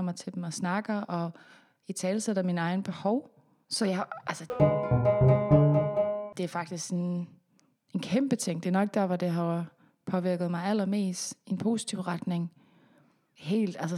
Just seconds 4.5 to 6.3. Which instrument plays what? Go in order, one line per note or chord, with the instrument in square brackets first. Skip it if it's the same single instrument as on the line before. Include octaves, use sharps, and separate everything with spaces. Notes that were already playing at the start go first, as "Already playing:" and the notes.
Already playing: [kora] B3
[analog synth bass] D3 [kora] G#3
[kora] F4
[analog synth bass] B2
[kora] G#3
[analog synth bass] C3
[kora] G#3
[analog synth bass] D3 [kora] G#3
[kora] G#3
G#3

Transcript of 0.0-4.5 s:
mig til dem og snakker og i talsætter min egen behov. Så jeg, altså,